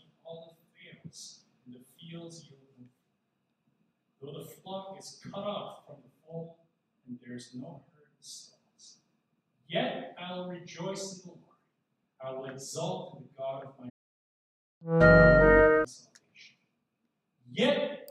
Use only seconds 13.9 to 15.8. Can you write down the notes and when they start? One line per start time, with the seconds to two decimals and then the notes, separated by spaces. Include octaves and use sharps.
14.84 E3
15.00 F#1 D#5 F6
15.40 D#4 A#4